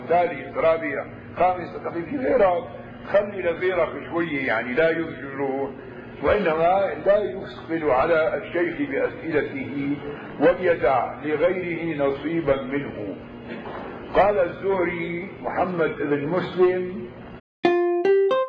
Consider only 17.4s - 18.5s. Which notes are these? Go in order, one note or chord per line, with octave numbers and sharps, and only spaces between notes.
F4
G4
C5